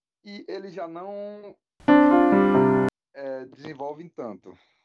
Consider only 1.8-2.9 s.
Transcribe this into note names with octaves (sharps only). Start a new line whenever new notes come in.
C4 D4
F4
G3
C3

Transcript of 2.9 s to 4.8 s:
é, desenvolvem tanto